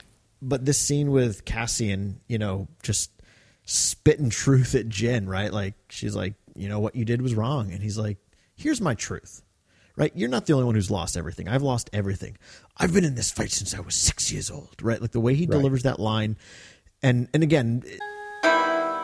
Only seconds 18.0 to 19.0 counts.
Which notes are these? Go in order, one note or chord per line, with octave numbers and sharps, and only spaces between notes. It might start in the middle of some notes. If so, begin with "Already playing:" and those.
Already playing: G#4
D#3 G3 B3 E4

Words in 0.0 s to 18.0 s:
But this scene with Cassian, you know, just spitting truth at Jyn, right? Like she's like, you know, what you did was wrong, and he's like, here's my truth. Right? You're not the only one who's lost everything. I've lost everything. I've been in this fight since I was six years old. Right? Like the way he delivers that line, and and again,